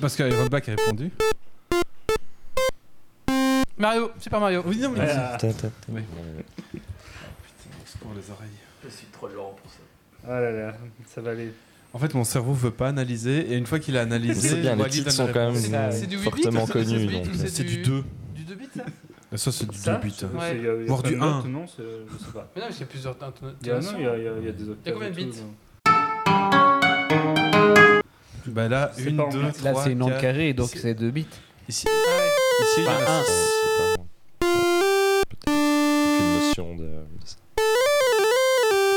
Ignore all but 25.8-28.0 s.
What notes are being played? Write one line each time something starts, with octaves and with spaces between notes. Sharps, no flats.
A4
G3
C#4
F#5
D#3
G5
G#3
G#4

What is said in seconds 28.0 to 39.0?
Bah là, C'est 1, pas en 2, bits. 3, Là, c'est une onde 4. carrée, donc c'est 2 bits. Ici, Ah ouais. ici il y a Enfin, un. six. C'est pas- peut-être Aucune notion de, de ça.